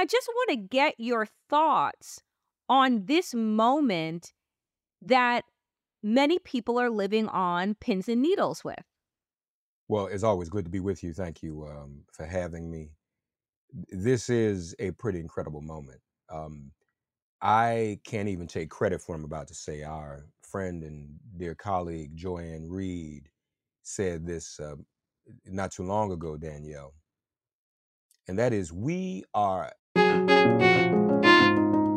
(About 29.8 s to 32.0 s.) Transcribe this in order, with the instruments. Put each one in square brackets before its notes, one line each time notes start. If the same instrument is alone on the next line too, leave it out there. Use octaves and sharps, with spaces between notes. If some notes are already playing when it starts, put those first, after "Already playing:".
[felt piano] F#3 [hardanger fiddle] G#4
[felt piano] F#3
[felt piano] C#4 [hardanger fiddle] G#4
[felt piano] A#2
[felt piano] F3 [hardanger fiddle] F#4
[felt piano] F3
G#3
C#4
[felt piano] D#4 [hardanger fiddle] F4
[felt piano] G#2
D#4
D#4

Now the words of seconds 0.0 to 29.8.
I just want to get your thoughts on this moment that many people are living on pins and needles with. Well, it's always good to be with you. Thank you um, for having me. this is a pretty incredible moment. Um, I can't even take credit for what I'm about to say. Our friend and dear colleague Joy-Ann Reid, said this uh, not too long ago, Danielle, and that is we are